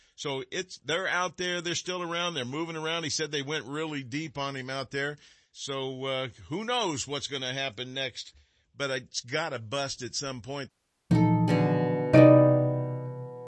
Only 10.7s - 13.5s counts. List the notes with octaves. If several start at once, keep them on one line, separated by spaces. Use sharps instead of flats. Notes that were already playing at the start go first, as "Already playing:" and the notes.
A#2 E3 F3 D#4 A4
B2 D3 G#4
C3 E3 G3 B3 D#4 D5